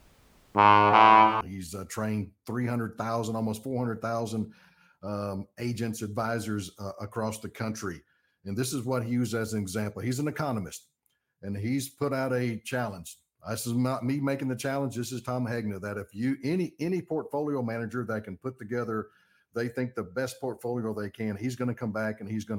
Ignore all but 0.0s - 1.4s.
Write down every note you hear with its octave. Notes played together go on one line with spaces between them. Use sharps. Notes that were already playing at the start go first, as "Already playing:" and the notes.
G#2
A2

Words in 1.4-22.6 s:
He's uh, trained 300,000, almost 400,000 um, agents, advisors uh, across the country. And this is what he used as an example. He's an economist and he's put out a challenge. This is not me making the challenge. This is Tom Hegna that if you any any portfolio manager that can put together, they think the best portfolio they can, he's going to come back and he's going